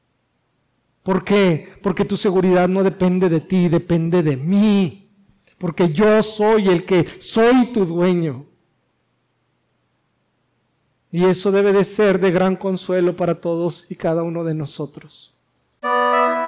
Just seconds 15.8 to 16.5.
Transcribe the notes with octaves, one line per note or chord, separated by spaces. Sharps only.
B3 D5
E5
E4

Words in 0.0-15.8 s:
¿Por qué? Porque tu seguridad no depende de ti, depende de mí, porque yo soy el que soy tu dueño. Y eso debe de ser de gran consuelo para todos y cada uno de nosotros.